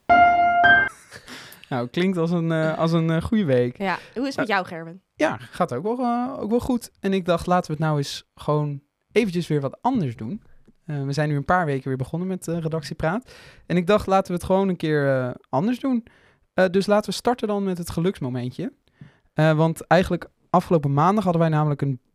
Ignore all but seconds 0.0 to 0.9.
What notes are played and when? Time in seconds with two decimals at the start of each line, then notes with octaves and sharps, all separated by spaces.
0.10 F5
0.64 G6